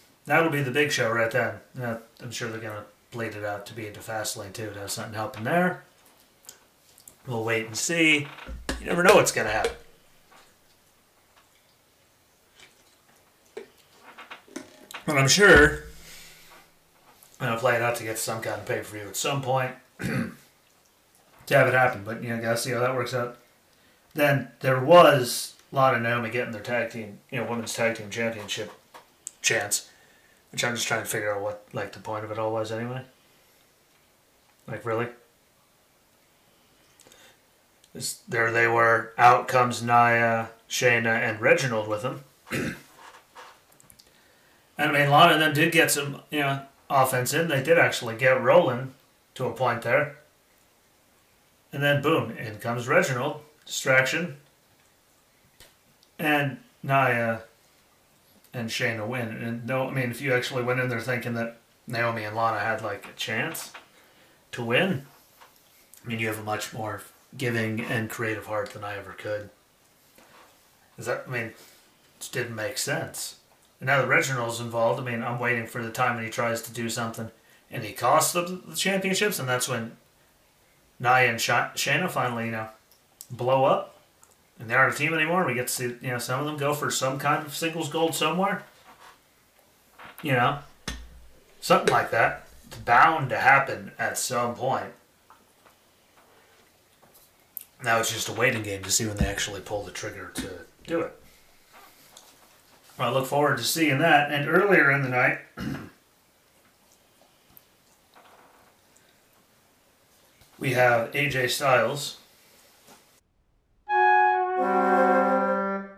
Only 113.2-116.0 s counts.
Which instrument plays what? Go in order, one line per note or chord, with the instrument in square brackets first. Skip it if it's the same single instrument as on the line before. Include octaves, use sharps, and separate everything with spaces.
[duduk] F#4 [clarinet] G#5
[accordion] G3 [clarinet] C4 [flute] C5